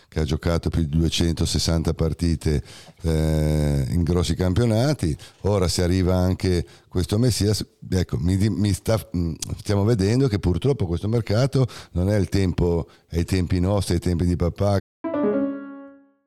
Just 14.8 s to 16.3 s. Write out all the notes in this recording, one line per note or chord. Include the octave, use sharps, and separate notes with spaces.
E4
D4
G#3
C#4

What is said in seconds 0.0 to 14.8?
che ha giocato più di 260 partite eh, in grossi campionati. Ora si arriva anche questo Messias, ecco, mi, mi sta, mm, stiamo vedendo che purtroppo questo mercato non è il tempo, ai tempi nostri, ai tempi di papà,